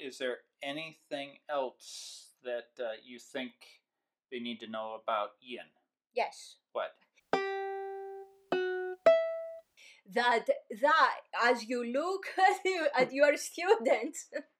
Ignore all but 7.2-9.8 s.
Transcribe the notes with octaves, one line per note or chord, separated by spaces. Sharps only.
G4
F#4
E5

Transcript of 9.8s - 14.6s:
That that as you look at, you, at your students,